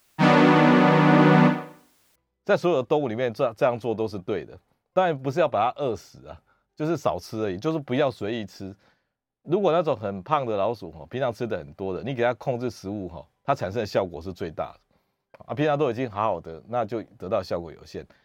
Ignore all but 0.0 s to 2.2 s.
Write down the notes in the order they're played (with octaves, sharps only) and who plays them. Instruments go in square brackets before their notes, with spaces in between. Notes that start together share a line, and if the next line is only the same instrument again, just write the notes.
[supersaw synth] D#3 F#3 B3 D4